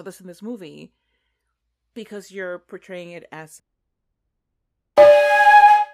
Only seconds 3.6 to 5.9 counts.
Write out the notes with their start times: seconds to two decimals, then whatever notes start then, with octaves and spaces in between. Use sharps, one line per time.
4.98 D5 G#5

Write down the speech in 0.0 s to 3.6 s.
this in this movie." Because you're portraying it as